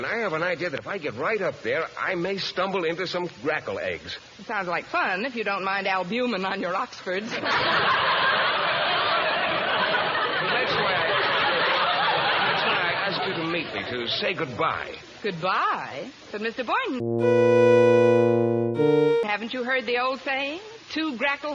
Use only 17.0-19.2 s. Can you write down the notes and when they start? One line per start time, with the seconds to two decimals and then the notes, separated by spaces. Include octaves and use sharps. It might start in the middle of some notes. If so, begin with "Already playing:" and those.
Already playing: A#2
17.20 B4
18.76 D3 A#4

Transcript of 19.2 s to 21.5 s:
haven't you heard the old saying? Two grackle